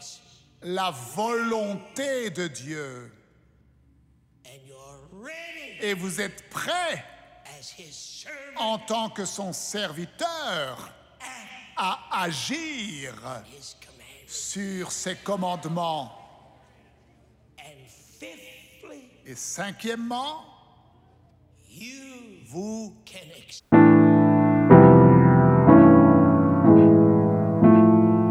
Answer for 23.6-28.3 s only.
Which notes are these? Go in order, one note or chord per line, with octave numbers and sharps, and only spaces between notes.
A2 E3 A3 D4
F2 C3 E3 G3 B3
G2 E3 A3 C#4 E4
A2 E3 G#3
A2 F3 A3